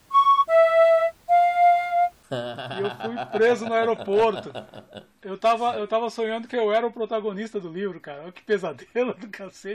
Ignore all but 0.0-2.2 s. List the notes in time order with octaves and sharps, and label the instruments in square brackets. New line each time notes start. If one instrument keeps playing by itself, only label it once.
[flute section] C#6
E5
F5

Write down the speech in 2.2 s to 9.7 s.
E eu fui preso no aeroporto. Eu tava, eu tava sonhando que eu era o protagonista do livro, cara. Que pesadelo do cacete.